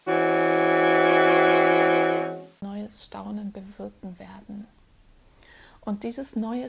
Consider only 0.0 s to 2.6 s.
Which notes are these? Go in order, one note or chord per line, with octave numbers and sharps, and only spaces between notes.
E3 G#3 C4 C#4 F#4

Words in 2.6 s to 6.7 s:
neues Staunen bewirken werden. Und dieses neue